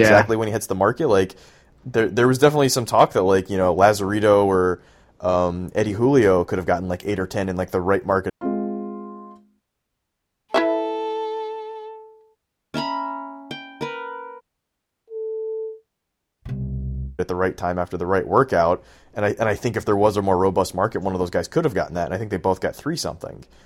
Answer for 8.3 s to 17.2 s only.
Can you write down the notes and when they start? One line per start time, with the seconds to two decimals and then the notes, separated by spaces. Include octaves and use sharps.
8.41 G#3 C4 F4
10.54 E4 A4 B4 E5
12.74 C#4 E5 A#5 B5
13.51 G5
13.81 A#4 B4
15.10 A4
16.45 C2 B2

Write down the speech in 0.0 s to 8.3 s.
exactly when he hits the market. Like there there was definitely some talk that like you know Lazarito or um, Eddy Julio could have gotten like eight or ten in like the right market